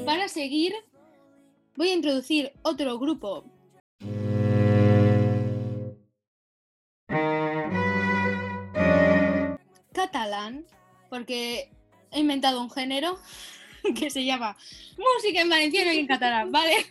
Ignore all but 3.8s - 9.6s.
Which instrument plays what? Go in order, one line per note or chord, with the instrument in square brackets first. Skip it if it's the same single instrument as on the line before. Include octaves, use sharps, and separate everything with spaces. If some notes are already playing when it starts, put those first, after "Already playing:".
[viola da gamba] G#2 B2
[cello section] D#3
G2 F#3 B4
F2 G3 C#4 D4 D#5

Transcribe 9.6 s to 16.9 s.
catalán, porque he inventado un género que se llama música en valenciano y en catalán, ¿vale?